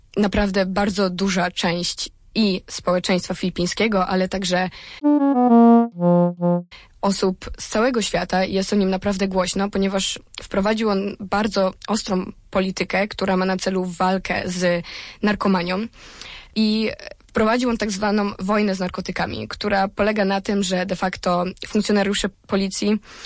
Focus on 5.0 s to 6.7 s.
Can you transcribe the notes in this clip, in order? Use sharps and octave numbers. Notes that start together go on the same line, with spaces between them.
D4
C#4
B3
A#3
F3
F3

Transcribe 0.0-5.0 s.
naprawdę bardzo duża część i społeczeństwa filipińskiego, ale także